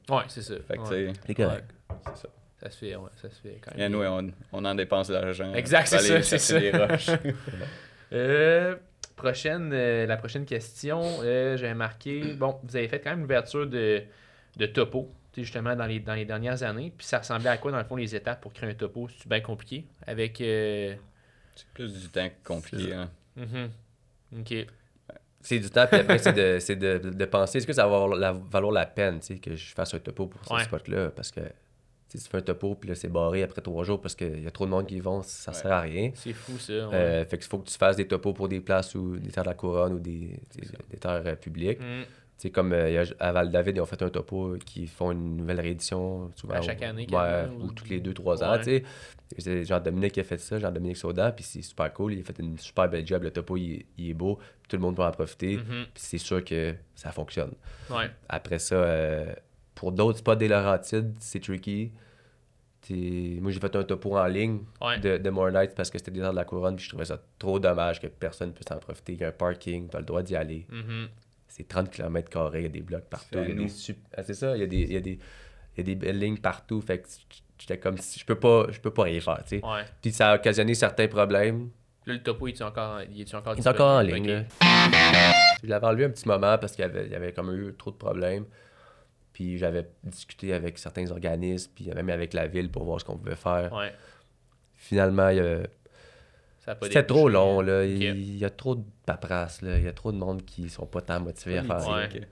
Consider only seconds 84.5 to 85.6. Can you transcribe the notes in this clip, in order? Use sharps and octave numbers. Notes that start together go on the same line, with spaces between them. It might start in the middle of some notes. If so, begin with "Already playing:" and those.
A#2 F3
E2
F2
F5